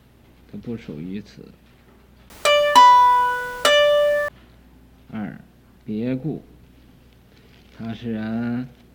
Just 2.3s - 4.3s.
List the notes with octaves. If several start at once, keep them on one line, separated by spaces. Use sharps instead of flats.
D5
B4
D5